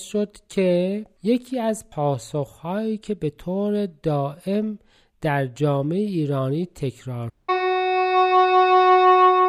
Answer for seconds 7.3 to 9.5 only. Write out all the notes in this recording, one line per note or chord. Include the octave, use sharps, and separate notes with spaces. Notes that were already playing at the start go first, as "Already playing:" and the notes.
F#4